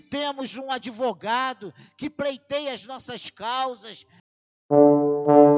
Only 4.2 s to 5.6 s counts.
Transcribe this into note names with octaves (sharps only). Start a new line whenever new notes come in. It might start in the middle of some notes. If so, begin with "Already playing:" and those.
D3
D3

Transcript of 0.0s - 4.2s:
temos um advogado que pleiteia as nossas causas,